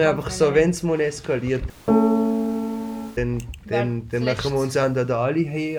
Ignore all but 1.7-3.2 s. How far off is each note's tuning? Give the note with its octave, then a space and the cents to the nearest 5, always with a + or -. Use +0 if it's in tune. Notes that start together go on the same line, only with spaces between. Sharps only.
A3 +30 C#4 +0 A4 -20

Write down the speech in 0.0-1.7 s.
mir einfach so, wenn es mal eskaliert,